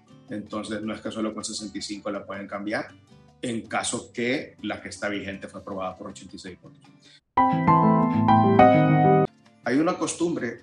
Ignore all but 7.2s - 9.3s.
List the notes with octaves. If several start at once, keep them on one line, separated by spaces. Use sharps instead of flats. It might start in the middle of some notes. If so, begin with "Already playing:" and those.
C4 G5 B5
E3
E3 A5 C6
A3
B3
A2
A2 G5 B5
G3
C4 D#5 F#5
D#3
D#3
G3